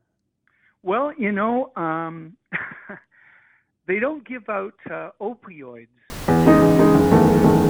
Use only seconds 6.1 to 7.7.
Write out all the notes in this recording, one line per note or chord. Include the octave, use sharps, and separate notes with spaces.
E2
C#3 G#3 D#4
E2
C#3 G#3 D#4
F#1
E2 D#3 A3
F#1
E2 D#3 A3